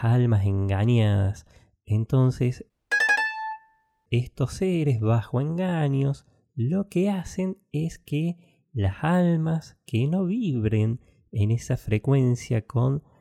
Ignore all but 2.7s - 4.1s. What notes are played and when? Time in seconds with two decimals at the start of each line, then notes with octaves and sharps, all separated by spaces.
2.92 G#5
3.00 A5
3.09 G#5
3.17 A5